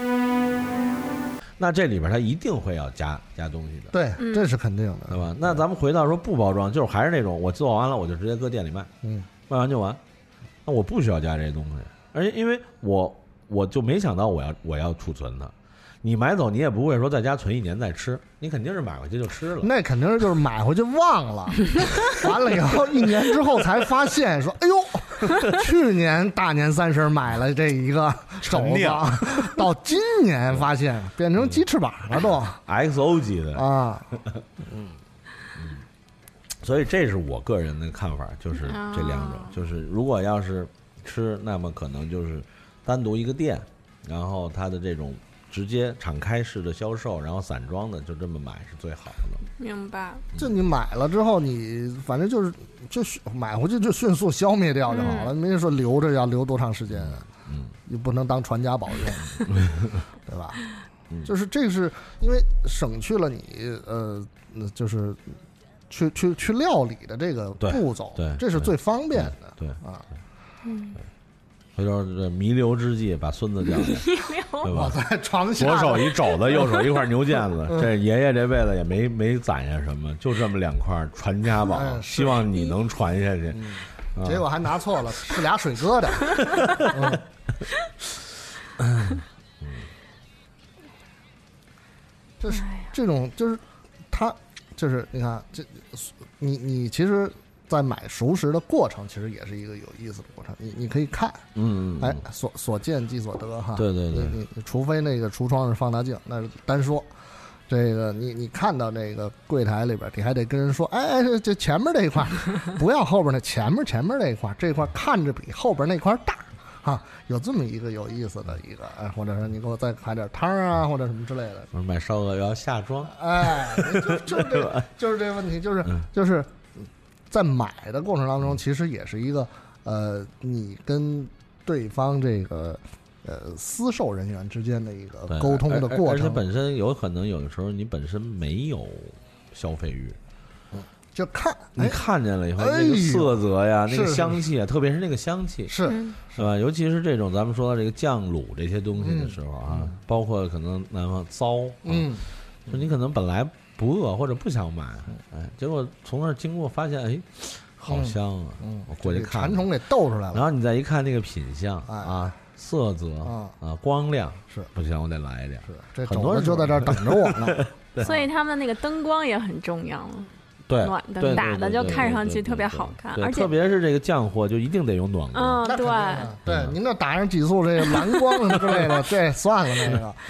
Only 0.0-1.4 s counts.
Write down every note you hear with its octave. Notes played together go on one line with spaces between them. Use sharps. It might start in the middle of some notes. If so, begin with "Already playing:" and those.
Already playing: B3
D3
E2
G2 D3 C4
E2 B2 D4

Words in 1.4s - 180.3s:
那这里边它一定会要加加东西的。对，嗯这是肯定的，对吧？那咱们回到说不包装，就是还是那种我做完了我就直接搁店里卖，嗯，卖完就完。那我不需要加这些东西，而且因为我我就没想到我要我要储存它。你买走你也不会说在家存一年再吃，你肯定是买回去就吃了。那肯定是就是买回去忘了，完了以后一年之后才发现说，哎呦，去年大年三十买了这一个肘陈酿。子，到今年发现变成鸡翅膀了都。XO 级的，啊，嗯。所以这是我个人的看法，就是这两种。啊，就是如果要是吃，那么可能就是单独一个店，然后它的这种直接敞开式的销售，然后散装的就这么买是最好的。明白？就你买了之后，你反正就是就迅买回去就迅速消灭掉就好了，没人说留着要留多长时间啊，嗯，你不能当传家宝用，对吧？嗯就是这个是因为省去了你呃，呃就是去去去料理的这个步骤，对这是最方便的，对，啊。回头这弥留之际，把孙子叫来，对吧？在床下，左手一肘子，右手一块牛腱子，这爷爷这辈子也没没攒下什么，就这么两块传家宝，哎希望你能传下去。啊结果还拿错了，是俩水疙瘩。嗯这是这种，就是他，就是你看，这你你其实，在买熟食的过程，其实也是一个有意思的过程。你你可以看，嗯，嗯哎，所所见即所得哈。对对对你你除非那个橱窗是放大镜，那是单说。这个你你看到这个柜台里边，你还得跟人说，哎哎，这这前面这一块，不要后边那前面前面那一块，这块看着比后边那块大，哈，有这么一个有意思的一个，哎，或者说你给我再开点汤啊，或者什么之类的，买烧鹅要下装，哎，就就是这个， 就是这个问题，就是就是在买的过程当中，其实也是一个呃，你跟对方这个呃私售人员之间的一个沟通的过程而且，本身有可能有的时候你本身没有消费欲，就看你哎看见了以后，哎那个色泽呀，那个香气啊，特别是那个香气，是嗯是吧？尤其是这种咱们说到这个酱卤这些东西的时候啊，包括可能南方糟，啊，嗯就你可能本来不饿或者不想买，哎，结果从那儿经过发现，哎，好香啊！嗯，我过去看看。这馋虫给逗出来了。然后你再一看那个品相哎啊，色泽啊啊，光亮是不行，我得来一点。是，这很多人就在这儿等着我呢。对 所以他们的那个灯光也很重要，对，暖灯打的就对对对对对看上去特别好看而且特别是这个酱货，就一定得用暖光。嗯，对，对，您那打上几束这个蓝光什么之类的， 这算了那个